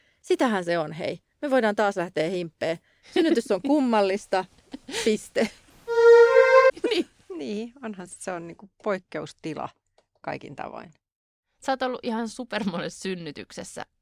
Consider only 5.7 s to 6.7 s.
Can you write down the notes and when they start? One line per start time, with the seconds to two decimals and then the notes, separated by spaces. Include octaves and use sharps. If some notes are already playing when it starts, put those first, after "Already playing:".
5.86 A#4
6.22 C5